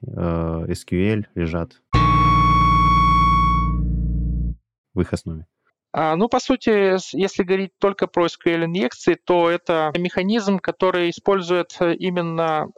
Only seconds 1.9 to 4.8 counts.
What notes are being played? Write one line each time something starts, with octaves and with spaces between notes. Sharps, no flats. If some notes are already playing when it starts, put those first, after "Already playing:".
A#1 D3 D#3 C#6